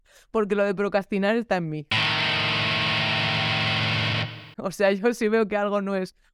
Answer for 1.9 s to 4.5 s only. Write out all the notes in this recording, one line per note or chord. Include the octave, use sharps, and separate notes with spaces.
A2 D#3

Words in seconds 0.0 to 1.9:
Porque lo de procrastinar está en mí.